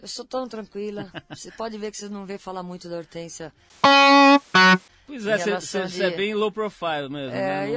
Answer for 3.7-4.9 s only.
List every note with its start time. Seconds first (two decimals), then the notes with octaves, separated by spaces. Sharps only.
3.85 C#4
4.55 F#3